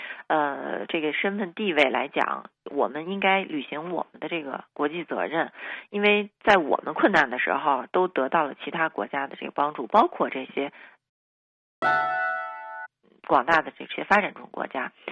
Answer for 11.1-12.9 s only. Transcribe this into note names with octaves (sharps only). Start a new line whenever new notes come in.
E5 F#5 A5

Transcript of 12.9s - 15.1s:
广大的这些发展中国家，